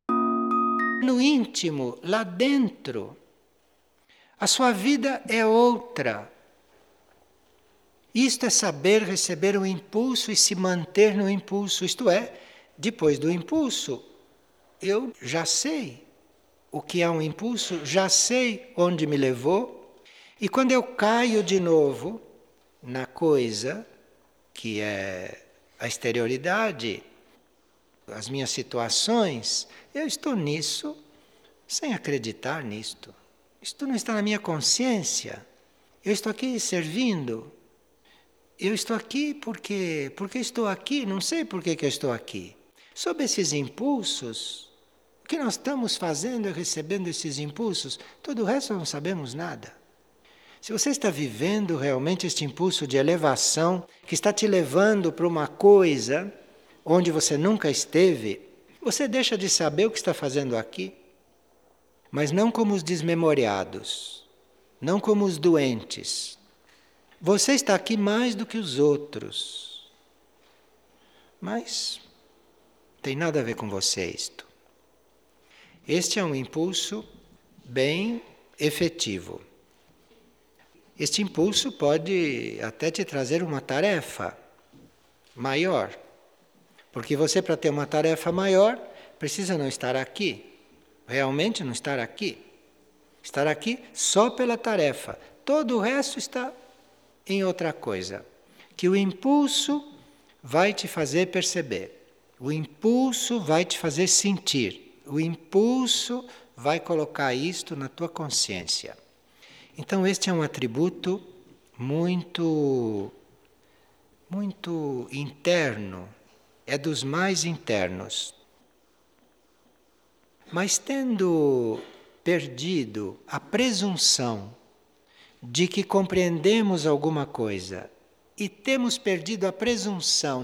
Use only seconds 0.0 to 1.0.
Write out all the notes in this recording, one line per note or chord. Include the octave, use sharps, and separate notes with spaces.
A#3 C#4 F4 D#6
D#6
A#6